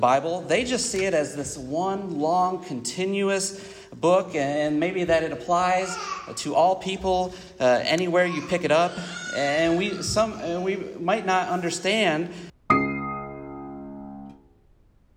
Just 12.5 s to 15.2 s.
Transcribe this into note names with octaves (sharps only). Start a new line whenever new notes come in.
C#2 D#6 C7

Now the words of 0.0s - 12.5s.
Bible, they just see it as this one long, continuous book, and maybe that it applies to all people uh, anywhere you pick it up. And we, some, and we might not understand